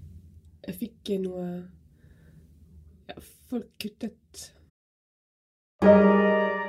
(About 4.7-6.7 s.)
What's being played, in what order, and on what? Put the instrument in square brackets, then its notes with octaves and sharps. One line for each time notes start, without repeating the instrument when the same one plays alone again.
[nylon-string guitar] G3 [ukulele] G#4 A#4 D#5 [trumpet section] D5 A#5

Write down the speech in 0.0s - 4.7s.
Jeg fikk noe ja, Folk kuttet